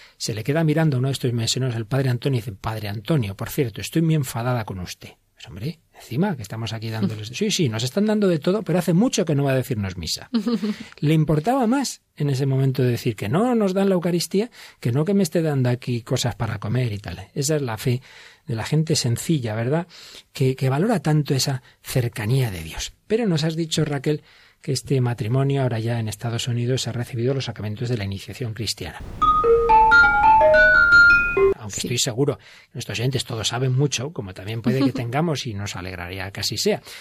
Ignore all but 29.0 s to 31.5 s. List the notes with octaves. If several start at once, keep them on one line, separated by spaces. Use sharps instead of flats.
D#6
A#4
A5
F6
G#5
A5
D#5
F#6
F6
F6
D#7
G4